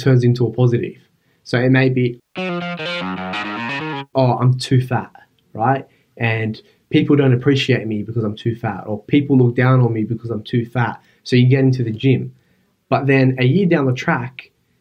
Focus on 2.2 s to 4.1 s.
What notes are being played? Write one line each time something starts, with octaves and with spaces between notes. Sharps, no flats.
F#3
F3
F3
D#3
F3
F#2
F#2
G#2
G#2
A#2
C#3
D#3
C#3